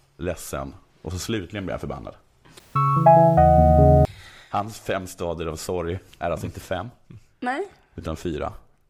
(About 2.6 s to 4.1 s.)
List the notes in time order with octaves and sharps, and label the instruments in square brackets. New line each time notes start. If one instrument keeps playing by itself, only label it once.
[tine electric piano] C#3 [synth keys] C#6 E6
[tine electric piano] E3
[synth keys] E5 G#5
[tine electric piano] E3
[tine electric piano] D#2 [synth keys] D#5 F#5
[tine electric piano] D#2
C#3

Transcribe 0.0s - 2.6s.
ledsen och så slutligen blev han förbannad.